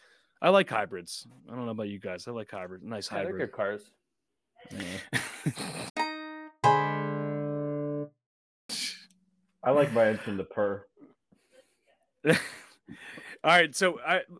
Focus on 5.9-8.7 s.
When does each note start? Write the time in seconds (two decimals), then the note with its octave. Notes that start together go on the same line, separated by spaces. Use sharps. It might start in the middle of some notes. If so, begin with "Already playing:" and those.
5.97 D#4 A#5
6.64 D3 G#3 C5 G#5 B5